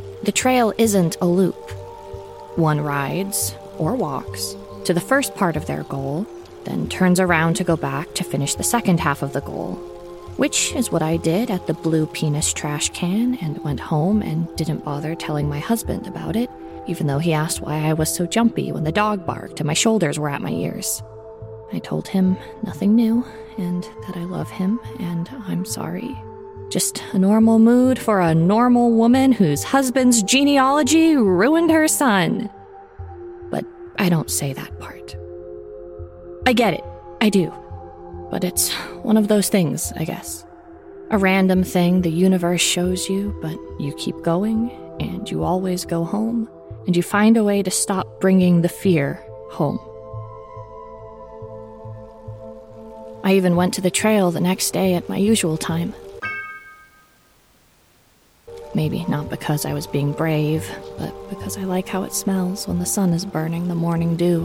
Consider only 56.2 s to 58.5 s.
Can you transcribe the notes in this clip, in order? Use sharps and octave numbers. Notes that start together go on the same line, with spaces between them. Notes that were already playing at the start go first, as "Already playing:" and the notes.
D#6 G6 C#7 E7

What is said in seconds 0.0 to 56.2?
the trail isn't a loop. One rides, or walks, to the first part of their goal, then turns around to go back to finish the second half of the goal, which is what I did at the blue penis trash can and went home and didn't bother telling my husband about it, even though he asked why I was so jumpy when the dog barked and my shoulders were at my ears. I told him nothing new and that I love him and I'm sorry. Just a normal mood for a normal woman whose husband's genealogy ruined her son. But I don't say that part. I get it, I do. But it's one of those things, I guess. A random thing the universe shows you, but you keep going, and you always go home, and you find a way to stop bringing the fear home. I even went to the trail the next day at my usual time.